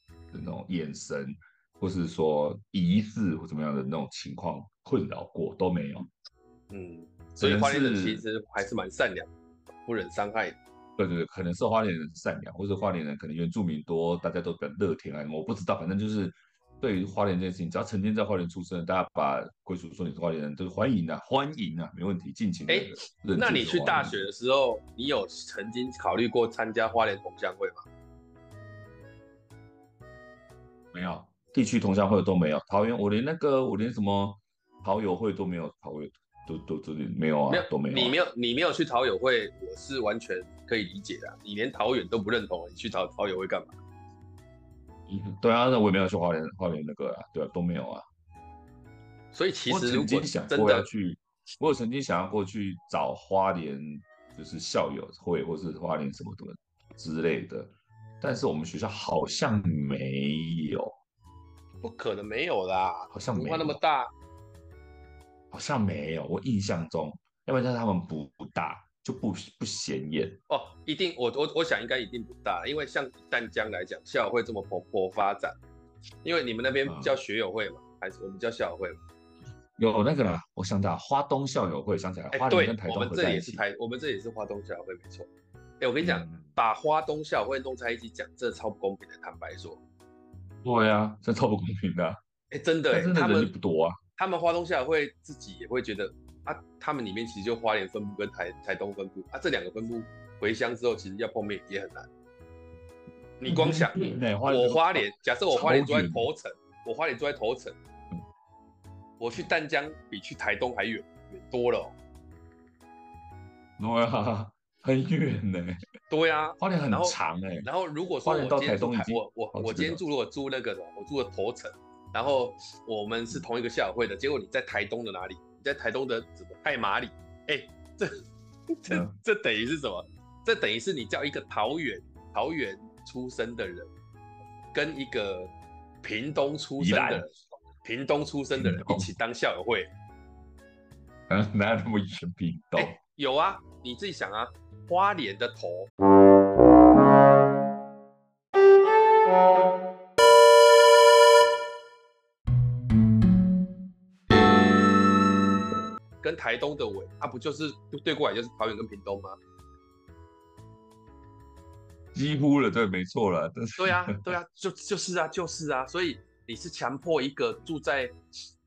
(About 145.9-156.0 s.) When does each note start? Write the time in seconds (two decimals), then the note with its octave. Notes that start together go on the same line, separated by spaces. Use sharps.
146.01 G2
146.56 B1
146.94 C#3 G#3
148.54 G4
148.87 A4
149.29 F#3
150.18 A#4 D5 B5
152.47 B2
152.90 A2
153.22 F#3
154.30 G2 A3 F4 F#4 A4 E6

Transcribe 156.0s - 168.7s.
跟台东的尾，啊不就是对过来就是桃园跟屏东吗？几乎了，对，没错了，对啊， 对啊，就就是啊，就是啊，所以你是强迫一个住在